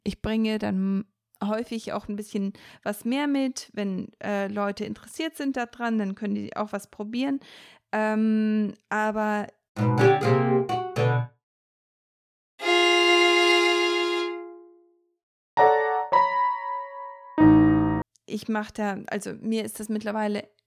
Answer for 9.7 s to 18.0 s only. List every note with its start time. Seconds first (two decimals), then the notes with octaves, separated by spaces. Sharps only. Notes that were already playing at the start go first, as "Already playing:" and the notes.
9.76 G#2 B2
9.98 D3 C#4 G4
10.21 C3 A#3 G#4
10.69 F#4
10.96 B2 D3
12.61 F4 G#4
15.57 A4 C#5 D5 F#5 A5 A#5
16.12 C#5 A#5 B5
17.38 A1 D#4